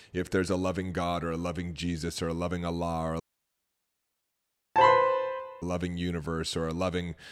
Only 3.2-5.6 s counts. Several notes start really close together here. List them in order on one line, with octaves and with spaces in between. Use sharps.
A5 C5 B5 C6 B4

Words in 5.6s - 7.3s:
loving universe or a loving